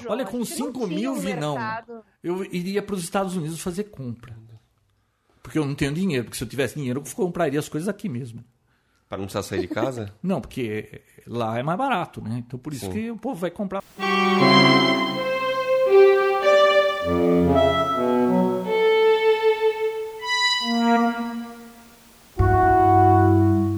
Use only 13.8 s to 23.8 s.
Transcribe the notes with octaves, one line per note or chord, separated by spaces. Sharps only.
G3 F#4 G4 C#6
C#3 C4 E4 C6
C5
G4
D5
F2
C#3
E5
B2
F#3
A4
B5
A#3
G2 E4 F#4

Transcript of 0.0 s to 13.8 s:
João? Olha, com 5 mil, vi não. Eu iria para os Estados Unidos fazer compra. Porque eu não tenho dinheiro. Porque se eu tivesse dinheiro, eu compraria as coisas aqui mesmo. Para não precisar sair de casa? não, porque lá é mais barato, né? Então por isso Sim. que o povo vai comprar